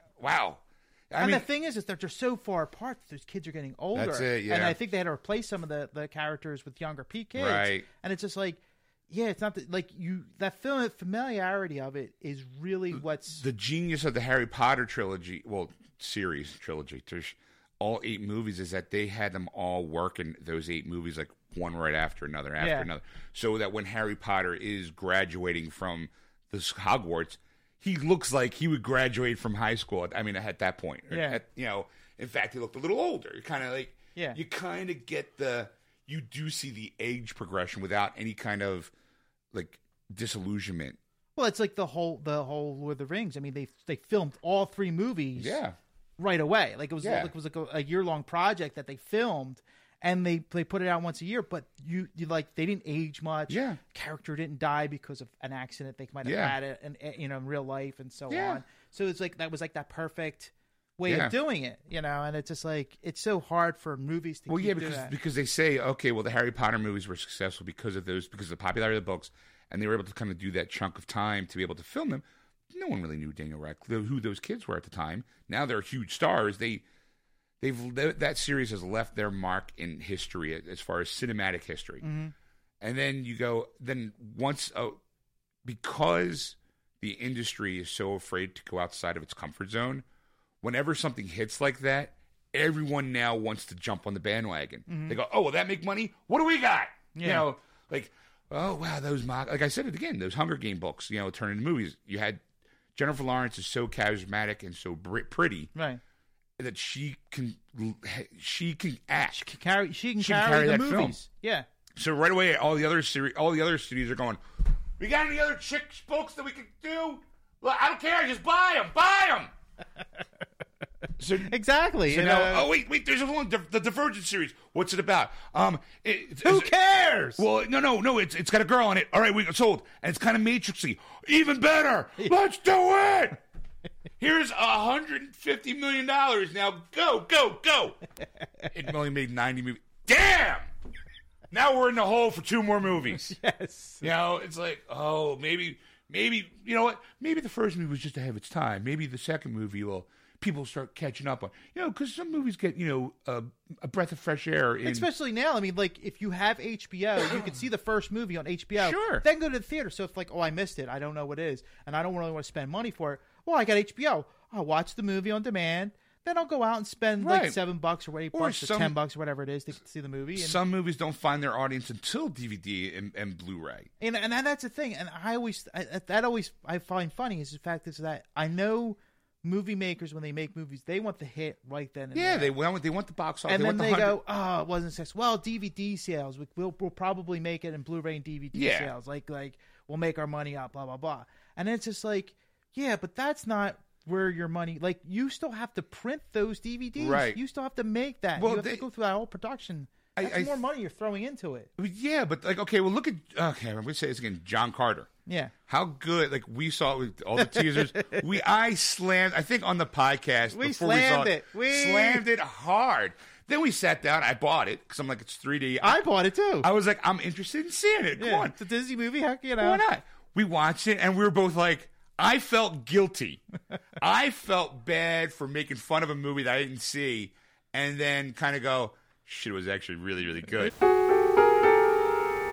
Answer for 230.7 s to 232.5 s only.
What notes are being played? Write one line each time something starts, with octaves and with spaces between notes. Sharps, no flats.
F#4 G#4
G4 A4
G#4 A#4
G4 A4